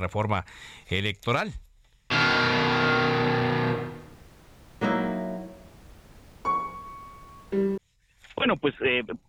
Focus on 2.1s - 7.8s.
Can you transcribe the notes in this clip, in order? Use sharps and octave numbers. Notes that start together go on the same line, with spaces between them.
B2 D#3
F#3 A#3 D#4 E4
C#6
G3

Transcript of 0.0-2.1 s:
reforma electoral.